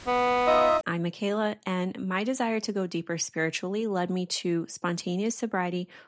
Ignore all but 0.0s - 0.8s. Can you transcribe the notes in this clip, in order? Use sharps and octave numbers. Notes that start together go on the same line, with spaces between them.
B3
D#4 F4 D#5 E5